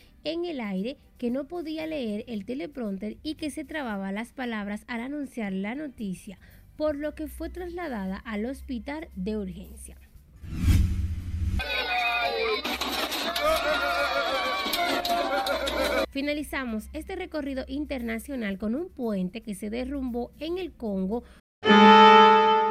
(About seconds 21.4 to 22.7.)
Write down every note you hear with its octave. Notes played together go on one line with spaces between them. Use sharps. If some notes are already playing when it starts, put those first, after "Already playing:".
G#3 A4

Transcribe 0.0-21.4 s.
en el aire que no podía leer el teleprompter y que se trababa las palabras al anunciar la noticia, por lo que fue trasladada al hospital de urgencia. Finalizamos este recorrido internacional con un puente que se derrumbó en el Congo